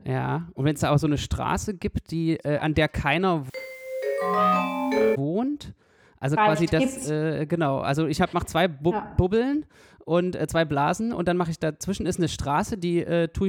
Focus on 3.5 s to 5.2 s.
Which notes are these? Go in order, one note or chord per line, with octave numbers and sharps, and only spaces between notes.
C5
G#4 A#4 C#5
F#3 C6 D6
F#3 D#5 D#6
C4 D5 G#5 A5
A3 G#4 A4 C#5 D5